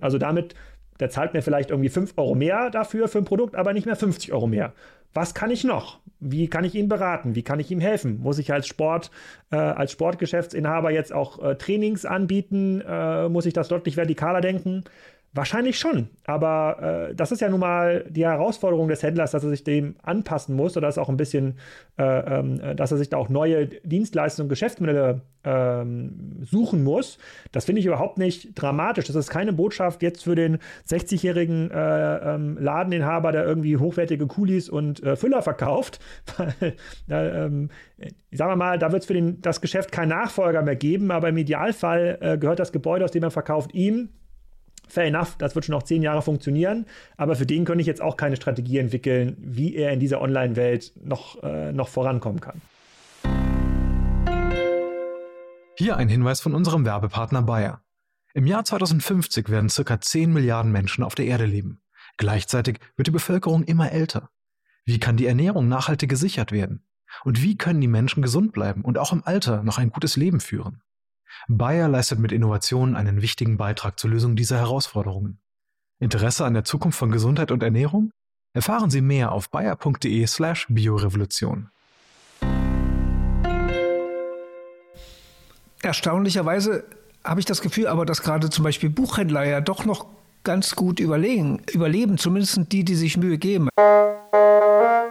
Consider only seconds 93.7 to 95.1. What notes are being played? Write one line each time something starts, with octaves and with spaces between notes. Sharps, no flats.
G#3
G#3
G#3
A#3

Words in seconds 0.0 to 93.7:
Also damit der zahlt mir vielleicht irgendwie 5 Euro mehr dafür für ein Produkt, aber nicht mehr 50 Euro mehr. Was kann ich noch? Wie kann ich ihn beraten? Wie kann ich ihm helfen? Muss ich als Sport, äh, als Sportgeschäftsinhaber jetzt auch äh, Trainings anbieten? Äh, muss ich das deutlich vertikaler denken? Wahrscheinlich schon, aber äh, das ist ja nun mal die Herausforderung des Händlers, dass er sich dem anpassen muss oder dass auch ein bisschen, äh, äh, dass er sich da auch neue Dienstleistungen, Geschäftsmodelle ähm, suchen muss. Das finde ich überhaupt nicht dramatisch. Das ist keine Botschaft jetzt für den 60-jährigen äh, ähm, Ladeninhaber, der irgendwie hochwertige Kulis und äh, Füller verkauft. ähm, sagen wir mal, da wird es für den, das Geschäft keinen Nachfolger mehr geben, aber im Idealfall äh, gehört das Gebäude, aus dem er verkauft, ihm fair enough, das wird schon noch zehn Jahre funktionieren, aber für den könnte ich jetzt auch keine Strategie entwickeln, wie er in dieser Online-Welt noch, äh, noch vorankommen kann. Hier ein Hinweis von unserem Werbepartner Bayer. Im Jahr 2050 werden ca. 10 Milliarden Menschen auf der Erde leben. Gleichzeitig wird die Bevölkerung immer älter. Wie kann die Ernährung nachhaltig gesichert werden? Und wie können die Menschen gesund bleiben und auch im Alter noch ein gutes Leben führen? Bayer leistet mit Innovationen einen wichtigen Beitrag zur Lösung dieser Herausforderungen. Interesse an der Zukunft von Gesundheit und Ernährung? Erfahren Sie mehr auf bayer.de/slash biorevolution. Erstaunlicherweise habe ich das Gefühl, aber dass gerade zum Beispiel Buchhändler ja doch noch ganz gut überlegen, überleben, zumindest die, die sich Mühe geben.